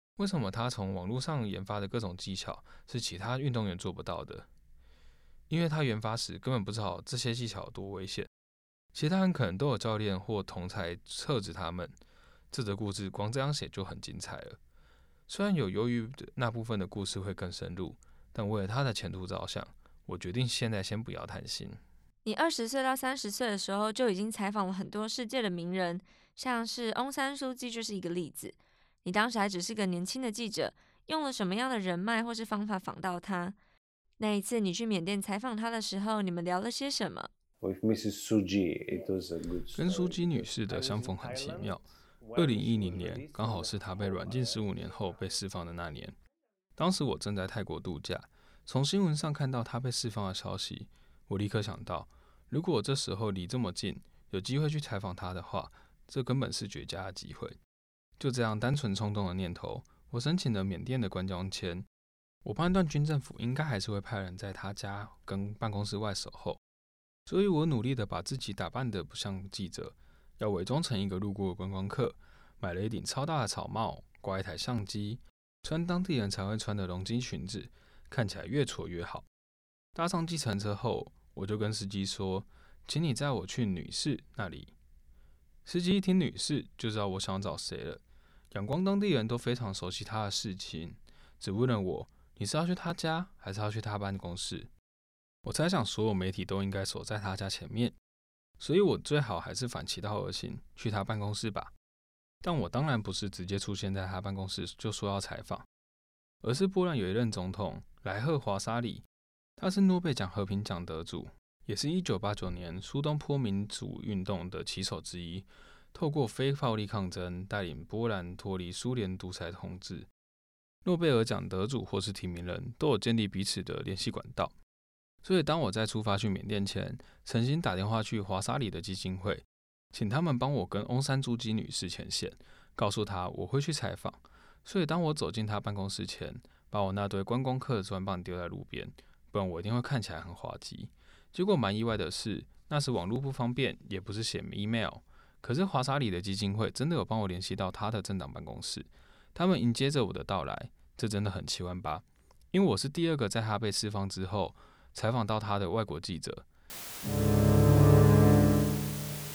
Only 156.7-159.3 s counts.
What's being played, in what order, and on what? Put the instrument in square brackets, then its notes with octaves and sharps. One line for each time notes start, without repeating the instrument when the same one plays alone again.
[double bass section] C#2 G#2 D3